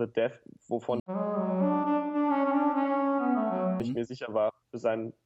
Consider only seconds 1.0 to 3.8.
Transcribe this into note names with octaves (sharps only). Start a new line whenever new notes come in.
F#3
G#3
F#3
D4
D4
D4
C#4
C#4
D4
C#4
B3
A3
F#3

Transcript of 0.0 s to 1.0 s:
the Deaf, wovon